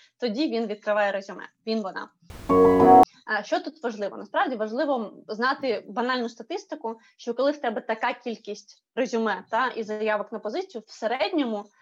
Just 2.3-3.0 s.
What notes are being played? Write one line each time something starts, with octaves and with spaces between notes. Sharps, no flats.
F#2 C#5
B5
F#3 B3 E4 B5